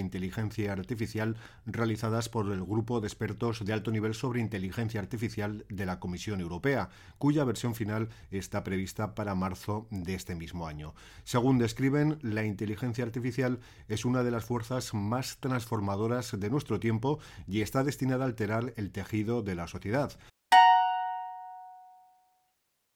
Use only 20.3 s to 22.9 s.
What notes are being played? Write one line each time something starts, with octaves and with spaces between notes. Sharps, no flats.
F#5 A#5